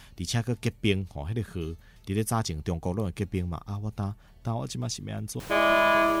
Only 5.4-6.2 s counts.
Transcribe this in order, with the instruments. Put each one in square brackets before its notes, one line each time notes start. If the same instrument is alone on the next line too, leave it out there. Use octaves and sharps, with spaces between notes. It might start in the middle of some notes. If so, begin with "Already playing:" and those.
[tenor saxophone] G#3 [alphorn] E4 [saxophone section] D5